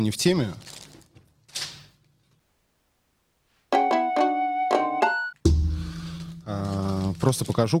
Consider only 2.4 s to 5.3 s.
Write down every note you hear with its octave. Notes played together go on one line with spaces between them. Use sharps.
C#4 G#4 F#5 G5
B3 E4
D4 D#4 F#4
D3 D#3 C4
F5 A5 A#5 F#6